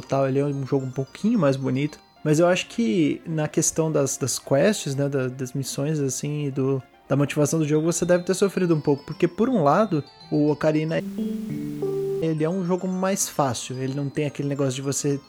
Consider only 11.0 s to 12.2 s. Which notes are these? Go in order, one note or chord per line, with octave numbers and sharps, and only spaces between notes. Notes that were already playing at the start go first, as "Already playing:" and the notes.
Already playing: G3
A3
D3
G4